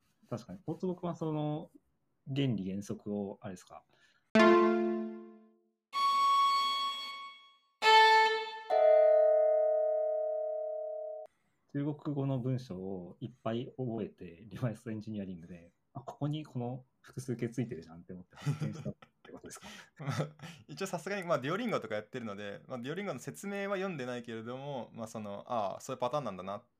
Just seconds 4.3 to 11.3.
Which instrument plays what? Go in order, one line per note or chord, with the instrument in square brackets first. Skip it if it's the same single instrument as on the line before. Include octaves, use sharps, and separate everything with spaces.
[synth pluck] A3 F4
[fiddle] C#6
A4
[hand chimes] A4 D#5 E5 F#5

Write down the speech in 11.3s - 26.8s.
中国語の文章をいっぱい覚えて、リバイスエンジニアリングで、あ、ここにこの複数形ついてるじゃんって思って発見したってことですか？一応さすがに、まあ、デュオリンゴとかやってるので、まあ、デュオリンゴの説明は読んでないけれども、まあ、その、ああ、そういうパターンなんだなっ